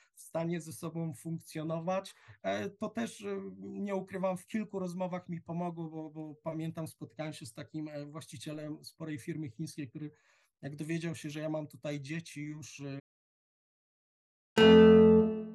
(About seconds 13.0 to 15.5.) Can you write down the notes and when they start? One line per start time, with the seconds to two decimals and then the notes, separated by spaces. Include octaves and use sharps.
14.58 F2 A3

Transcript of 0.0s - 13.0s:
w stanie ze sobą funkcjonować. E, to też, e, nie ukrywam, w kilku rozmowach mi pomogło, bo, bo pamiętam, spotkałem się z takim e, właścicielem sporej firmy chińskiej, który jak dowiedział się, że ja mam tutaj dzieci już,